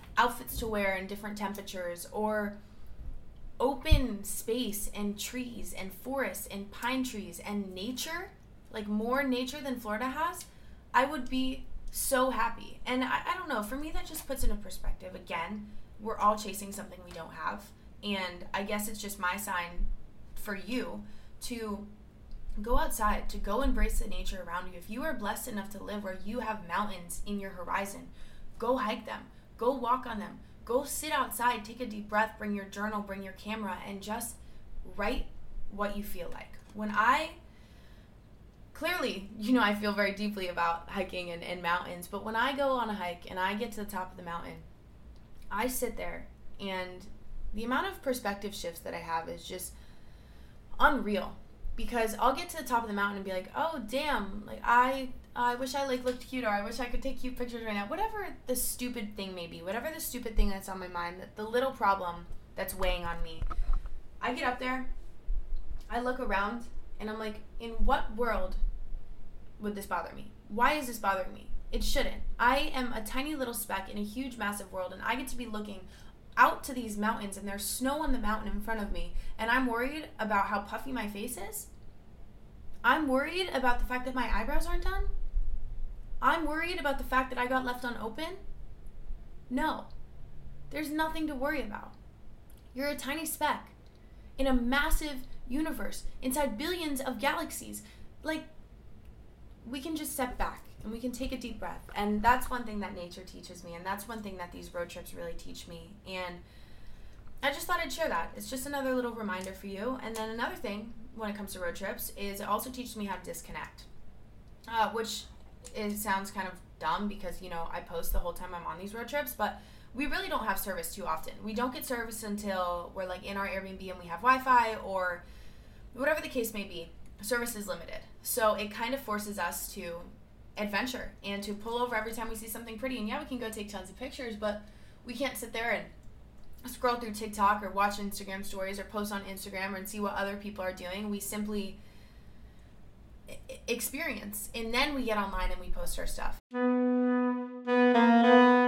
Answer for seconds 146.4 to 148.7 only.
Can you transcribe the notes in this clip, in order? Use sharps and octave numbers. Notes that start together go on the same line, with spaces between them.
B3
B3
A#3
B3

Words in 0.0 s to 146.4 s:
outfits to wear in different temperatures or open space and trees and forests and pine trees and nature, like more nature than Florida has, I would be so happy. And I, I don't know, for me, that just puts into perspective. Again, we're all chasing something we don't have. And I guess it's just my sign for you to go outside, to go embrace the nature around you. If you are blessed enough to live where you have mountains in your horizon, go hike them, go walk on them, go sit outside, take a deep breath, bring your journal, bring your camera, and just write what you feel like. When I clearly, you know, I feel very deeply about hiking and, and mountains, but when I go on a hike and I get to the top of the mountain, I sit there And the amount of perspective shifts that I have is just unreal because I'll get to the top of the mountain and be like, "Oh, damn, like I Oh, I wish I like looked cute or I wish I could take cute pictures right now." Whatever the stupid thing may be, whatever the stupid thing that's on my mind, the little problem that's weighing on me. I get up there, I look around, and I'm like, "In what world would this bother me? Why is this bothering me? It shouldn't. I am a tiny little speck in a huge, massive world, and I get to be looking out to these mountains, and there's snow on the mountain in front of me, and I'm worried about how puffy my face is. I'm worried about the fact that my eyebrows aren't done. I'm worried about the fact that I got left unopen. No, there's nothing to worry about. You're a tiny speck in a massive universe inside billions of galaxies. Like, we can just step back and we can take a deep breath. And that's one thing that nature teaches me. And that's one thing that these road trips really teach me. And I just thought I'd share that. It's just another little reminder for you. And then another thing when it comes to road trips is it also teaches me how to disconnect, uh, which is sounds kind of dumb because you know I post the whole time I'm on these road trips, but we really don't have service too often. We don't get service until we're like in our Airbnb and we have Wi-Fi or whatever the case may be. Service is limited, so it kind of forces us to adventure and to pull over every time we see something pretty. And yeah, we can go take tons of pictures, but we can't sit there and scroll through TikTok or watch Instagram stories or post on Instagram and see what other people are doing. We simply experience and then we get online and we post our stuff.